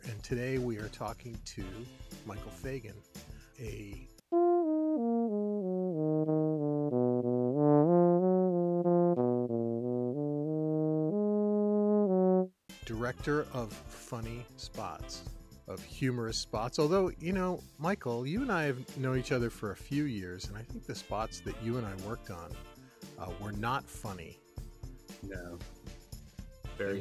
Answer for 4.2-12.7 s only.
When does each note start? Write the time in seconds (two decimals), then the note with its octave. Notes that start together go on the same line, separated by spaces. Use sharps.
4.33 F4
4.65 D#4
4.98 A#3
5.29 G#3
5.62 F#3
5.94 D#3
6.27 D#3
6.59 D3
6.91 B2
7.23 B2
7.55 D3
7.88 F3
8.20 F#3
8.52 F3
8.85 F3
9.17 B2
9.49 A#2
9.81 B2
10.14 D3
10.46 D#3
11.11 G#3
12.07 F#3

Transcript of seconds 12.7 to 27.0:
director of funny spots, of humorous spots. Although you know, Michael, you and I have known each other for a few years, and I think the spots that you and I worked on uh, were not funny. No, very